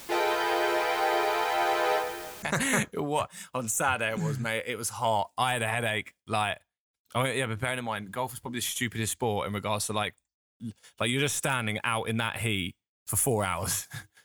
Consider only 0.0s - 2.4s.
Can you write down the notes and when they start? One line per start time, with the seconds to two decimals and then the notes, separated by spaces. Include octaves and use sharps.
0.09 F4 G#4 A4 B4 D#5 G5